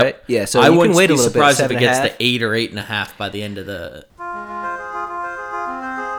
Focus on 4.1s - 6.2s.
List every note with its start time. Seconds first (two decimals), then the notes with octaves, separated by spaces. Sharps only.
4.19 F4
4.34 G#3
4.48 F4
4.63 C5
4.78 G#4
4.93 F4
5.08 F4
5.23 C5
5.38 G#4
5.52 F4
5.67 C4
5.82 C5
5.97 G#4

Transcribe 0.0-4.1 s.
right? Yeah. So I you wouldn't can wait be a little surprised bit. if it seven and a gets half. to eight or eight and a half by the end of the.